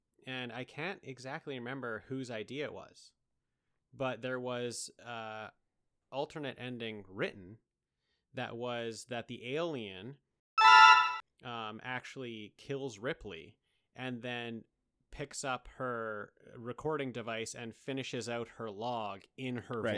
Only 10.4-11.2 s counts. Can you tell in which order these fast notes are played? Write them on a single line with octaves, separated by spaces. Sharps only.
E6 A5 B5 F6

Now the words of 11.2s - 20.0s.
um, actually kills Ripley and then picks up her recording device and finishes out her log in her Right.